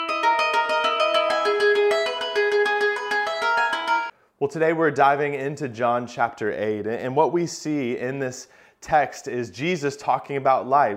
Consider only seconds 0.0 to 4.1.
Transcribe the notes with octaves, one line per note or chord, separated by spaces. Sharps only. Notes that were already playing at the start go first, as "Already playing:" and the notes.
Already playing: E4
D#5
A#4
D#5
A#4
D#5
E4
D#5
E4
G#5
G#4
G#4
G#4
E5
B4
B4
G#4
G#4
G#4
G#4
B4
G#4
E5
A#4
G#5
E4
A#4